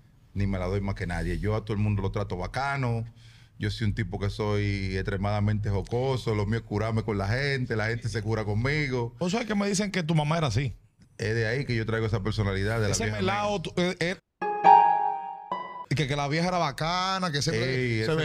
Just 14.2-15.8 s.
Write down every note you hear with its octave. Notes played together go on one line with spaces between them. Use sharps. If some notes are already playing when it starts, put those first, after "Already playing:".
G#4
G#4 G5 G#5 A#5
B5